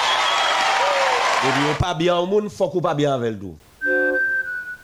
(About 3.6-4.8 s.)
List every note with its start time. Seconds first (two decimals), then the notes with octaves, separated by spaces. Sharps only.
3.83 D4 F#4 C5 G6
4.13 G6
4.42 F#6